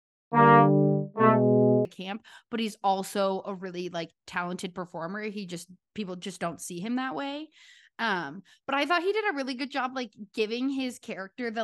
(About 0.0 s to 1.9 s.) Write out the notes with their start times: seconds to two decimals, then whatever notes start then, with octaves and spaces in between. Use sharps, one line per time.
0.34 D3 G3 A#3
1.17 B2 G#3 A3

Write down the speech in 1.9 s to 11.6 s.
camp but he's also a really like talented performer he just people just don't see him that way um but i thought he did a really good job like giving his character the